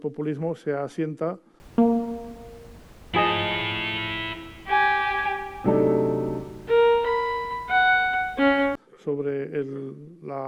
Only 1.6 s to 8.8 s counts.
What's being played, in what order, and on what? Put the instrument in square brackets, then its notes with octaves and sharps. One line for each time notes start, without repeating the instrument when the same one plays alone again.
[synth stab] A#3
[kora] F3 G#4 D#5 [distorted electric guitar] E4 A5
[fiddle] G4 G#5
[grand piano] C3 F#3 A3 D4 D#4 A4
[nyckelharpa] A#4
B5
F#5
C#4